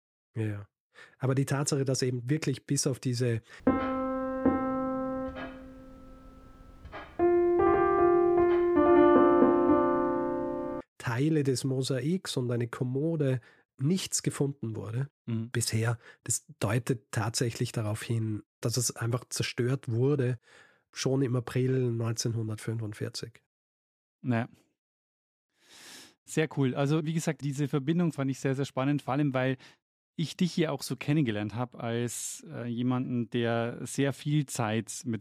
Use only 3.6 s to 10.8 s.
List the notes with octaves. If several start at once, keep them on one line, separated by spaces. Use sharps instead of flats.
C4
C4
F4
G4
F4
G4
F4
F4
D4
F4
D4
C4
C4
D4